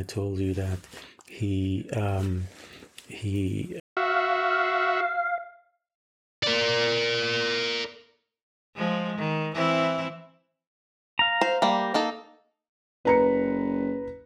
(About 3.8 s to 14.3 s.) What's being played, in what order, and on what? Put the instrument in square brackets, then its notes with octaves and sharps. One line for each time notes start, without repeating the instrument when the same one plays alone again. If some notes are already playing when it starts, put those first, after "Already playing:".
[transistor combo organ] F#4 E5 [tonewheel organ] F5
[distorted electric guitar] A#4 D5
[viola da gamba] F3 G#3
D#3
E3 C4 E4
[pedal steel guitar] F5 A#5
[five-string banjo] C5
G3 A#3
A#3 D#4 A4
[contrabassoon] F#1 [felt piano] B4 A#5 C#7